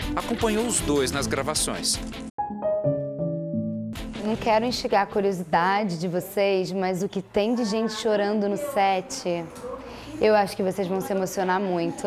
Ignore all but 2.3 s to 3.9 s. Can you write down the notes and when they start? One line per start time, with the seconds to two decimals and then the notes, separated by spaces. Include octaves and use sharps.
2.38 G#5
2.50 G#3
2.62 D#5
2.84 C#3 D5
3.18 E3 D5
3.53 A2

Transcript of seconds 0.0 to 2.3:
acompanhou os dois nas gravações.